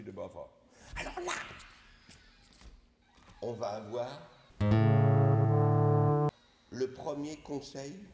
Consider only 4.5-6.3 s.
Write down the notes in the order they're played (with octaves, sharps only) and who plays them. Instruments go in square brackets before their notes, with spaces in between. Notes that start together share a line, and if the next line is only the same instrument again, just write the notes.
[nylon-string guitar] G#2
[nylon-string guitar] A2 [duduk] C#3
[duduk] C#3
D3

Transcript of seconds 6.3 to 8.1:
le premier conseil